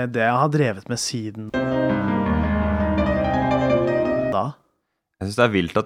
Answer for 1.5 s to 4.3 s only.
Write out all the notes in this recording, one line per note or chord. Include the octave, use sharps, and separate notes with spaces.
C3 C5
D#4
G2
A#3
D#2
G#3
G2
D#4
C2 D5
D#5
C4
G5
C3 G#5
C5
C3 D5
C5
A#2 D5
D#4 D#5
C3 D#5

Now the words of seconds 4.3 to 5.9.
da. Jeg syns det er vilt at